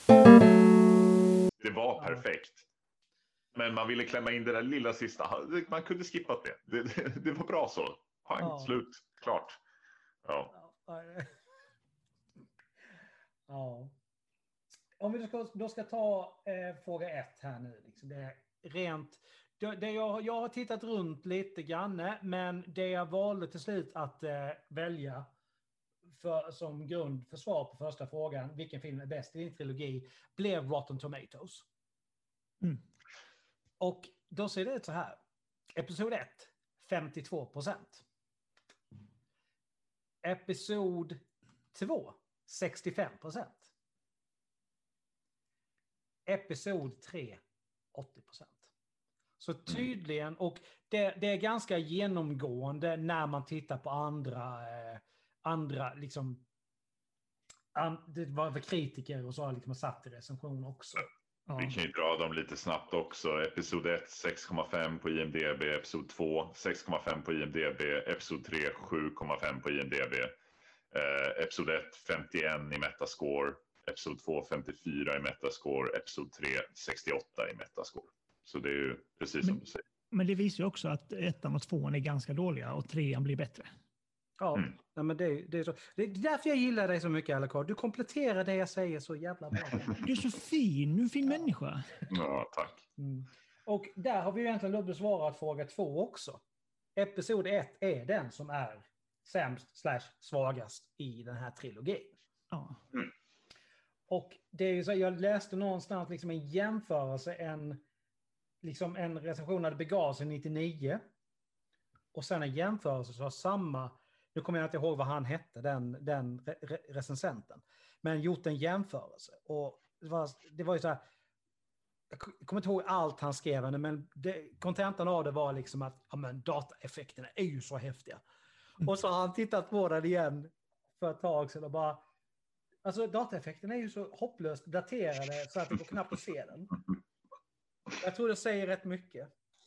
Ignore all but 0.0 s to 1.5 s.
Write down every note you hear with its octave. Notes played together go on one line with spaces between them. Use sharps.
A3 C4
G3 A#3
F#3 A3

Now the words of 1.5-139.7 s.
Det var Ja. perfekt. Men man ville klämma in det där lilla sista. Man kunde skippat det. Det, det, det var bra så. Pang, Ja. slut, klart. Ja. Ja. Om vi då ska, då ska ta eh, fråga ett här nu. Liksom det är rent, det, det jag, jag har tittat runt lite grann, men det jag valde till slut att eh, välja för, som grund för svar på första frågan, vilken film är bäst i din trilogi, blev Rotten Tomatoes. Mm. Och då ser det ut så här. Episod 1, 52 procent. Episod 2, 65 procent. Episod 3, 80 procent. Så tydligen, och det, det är ganska genomgående när man tittar på andra, eh, andra liksom, an, det var kritiker och så har liksom satt i recension också. Ja. Vi kan ju dra dem lite snabbt också. Episod 1 6,5 på IMDB. Episod 2 6,5 på IMDB. Episod 3 7,5 på IMDB. Eh, episod 1 51 i Metascore. Episod 2 54 i Metascore. Episod 3 68 i Metascore. Så det är ju precis som Men- du säger. Men det visar ju också att ettan och tvåan är ganska dåliga och trean blir bättre. Ja, Mm. nej, men det, det, är så. det är därför jag gillar dig så mycket, Alucard. Du kompletterar det jag säger så jävla bra. Du är så fin, du är en fin människa. Ja, tack. Mm. Och där har vi ju egentligen besvarat fråga två också. Episod ett är den som är sämst slash svagast i den här trilogin. Ja. Och det är ju så, jag läste någonstans liksom en jämförelse, en, liksom en recension hade begav sig 99. Och sen en jämförelse så har samma, nu kommer jag inte ihåg vad han hette, den, den re, recensenten, men gjort en jämförelse. Och det var, det var ju så här, jag kommer inte ihåg allt han skrev, men kontentan av det var liksom att ja, men, dataeffekterna är ju så häftiga. Mm. Och så har han tittat på den igen för ett tag sedan och bara, alltså dataeffekterna är ju så hopplöst daterade så att det går knappt att se den. Jag tror det säger rätt mycket.